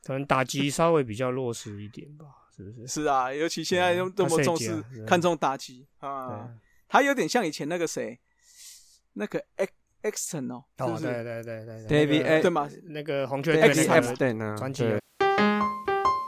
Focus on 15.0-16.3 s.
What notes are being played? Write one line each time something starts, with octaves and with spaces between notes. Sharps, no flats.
G4
G#3
C6
G4
C6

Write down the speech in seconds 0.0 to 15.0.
可能打击稍微比较弱势一点吧，是不是？是啊，尤其现在又这么重视看重打击啊，啊他有点像以前那个谁，那个 X Xton 哦，对对对对 David 对嘛？那个红雀 X 那 F 个 Ten 啊，传奇游对。